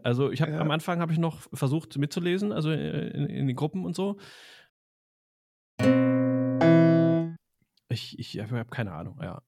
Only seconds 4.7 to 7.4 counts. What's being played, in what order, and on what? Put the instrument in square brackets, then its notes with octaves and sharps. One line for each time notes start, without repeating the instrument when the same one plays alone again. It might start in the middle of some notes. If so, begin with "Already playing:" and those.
[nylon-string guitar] B2 C4
[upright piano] E3